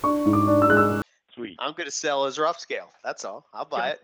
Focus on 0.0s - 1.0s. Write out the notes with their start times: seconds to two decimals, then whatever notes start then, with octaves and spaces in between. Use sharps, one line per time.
0.03 D4 C#6
0.26 G#2
0.33 D6
0.47 D4
0.62 E6
0.69 G#3 F#6
0.77 E6